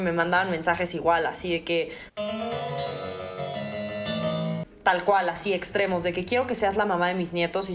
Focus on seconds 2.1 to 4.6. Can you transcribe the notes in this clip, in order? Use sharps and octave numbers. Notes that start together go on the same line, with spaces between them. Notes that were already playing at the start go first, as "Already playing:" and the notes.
G#3
A3
A#3
C#3 B3
C#3
C#4
F#2
F#2
F#2
C#3
G#2
G#2
G#2
A1 D4
A1 D#4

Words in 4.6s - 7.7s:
tal cual, así extremos, de que quiero que seas la mamá de mis nietos y